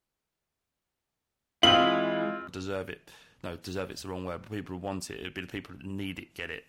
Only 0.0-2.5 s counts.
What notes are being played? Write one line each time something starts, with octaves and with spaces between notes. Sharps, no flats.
E3 G#3 C4 E4 F4 F5 F#7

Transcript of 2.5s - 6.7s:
deserve it. No, deserve it's the wrong word. But people who want it, it'd be the people that need it get it.